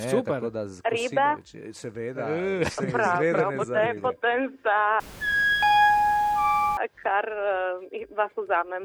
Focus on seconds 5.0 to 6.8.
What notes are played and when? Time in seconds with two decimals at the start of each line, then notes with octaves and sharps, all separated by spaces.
5.23 G#6
5.62 G#5
6.37 D6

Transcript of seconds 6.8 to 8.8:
kar uh, vas vzamem.